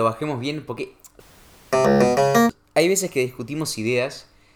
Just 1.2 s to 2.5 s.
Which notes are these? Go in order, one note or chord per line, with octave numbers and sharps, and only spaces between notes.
C3
C#2
B2
C#3
A#3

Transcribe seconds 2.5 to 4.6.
hay veces que discutimos ideas